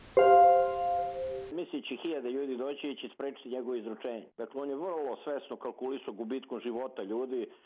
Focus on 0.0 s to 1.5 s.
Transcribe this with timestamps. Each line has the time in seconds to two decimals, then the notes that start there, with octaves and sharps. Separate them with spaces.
0.17 G4 C5 F5